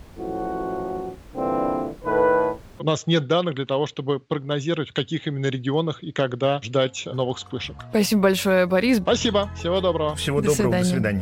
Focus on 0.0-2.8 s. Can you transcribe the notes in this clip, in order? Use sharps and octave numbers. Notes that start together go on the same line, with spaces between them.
A1 A2 F3 F#3 F#4
G2 A#2 D3 E3 C4
A2 D#3 A4 B4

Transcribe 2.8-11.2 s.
У нас нет данных для того, чтобы прогнозировать, в каких именно регионах и когда ждать новых вспышек. Спасибо большое, Борис. Спасибо. Всего доброго. Всего До доброго. До свидания.